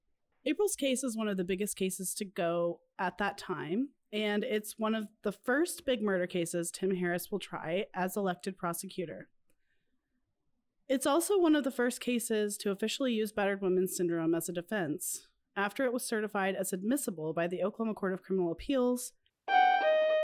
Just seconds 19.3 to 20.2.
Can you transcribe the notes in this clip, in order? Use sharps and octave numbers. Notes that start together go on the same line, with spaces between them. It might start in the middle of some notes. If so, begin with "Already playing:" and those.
F#5 G5
D#5